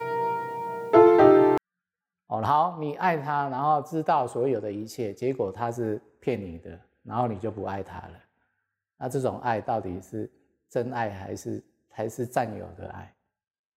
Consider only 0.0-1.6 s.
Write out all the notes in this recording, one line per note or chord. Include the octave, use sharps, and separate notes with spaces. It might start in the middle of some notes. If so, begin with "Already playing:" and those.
Already playing: A#4
F4 A4
D#4 G4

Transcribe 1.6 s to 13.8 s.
哦，好，你爱他，然后知道所有的一切，结果他是骗你的，然后你就不爱他了。那这种爱到底是真爱还是还是占有的爱？